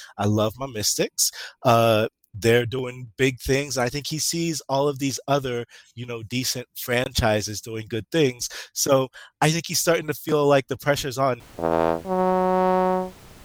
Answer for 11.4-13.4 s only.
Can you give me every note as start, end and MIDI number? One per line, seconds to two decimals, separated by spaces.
11.58 11.94 40
12.07 13.06 54